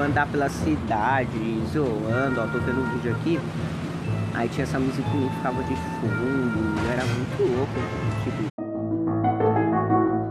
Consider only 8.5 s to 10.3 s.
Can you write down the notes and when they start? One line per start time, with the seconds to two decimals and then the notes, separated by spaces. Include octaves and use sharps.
8.58 A2 D#5
8.75 A1
8.91 E3
9.07 A1
9.23 A2 F#5
9.40 A1 A4
9.56 E3 G#4
9.72 A1 F#4
9.89 A2 F#4
10.05 A1